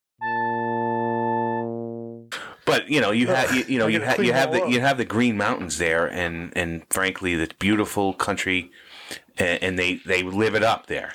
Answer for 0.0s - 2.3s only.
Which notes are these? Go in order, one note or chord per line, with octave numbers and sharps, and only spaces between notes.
A#2 A5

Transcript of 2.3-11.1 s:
But you know, you have you, you know you have you have the up. you have the Green Mountains there, and and frankly, the beautiful country, and, and they they live it up there.